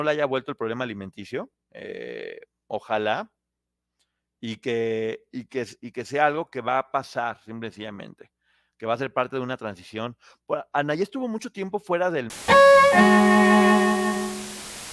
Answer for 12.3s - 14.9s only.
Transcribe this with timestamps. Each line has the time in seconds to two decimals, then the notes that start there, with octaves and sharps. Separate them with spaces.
12.48 C#5
12.94 G#3 F#4